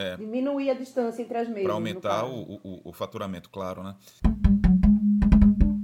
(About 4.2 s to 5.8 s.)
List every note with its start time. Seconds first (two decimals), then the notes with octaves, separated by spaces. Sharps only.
4.24 A3
4.44 G3
4.64 F#3
4.83 G#3
5.22 G#3
5.32 A3
5.41 G#3
5.61 D4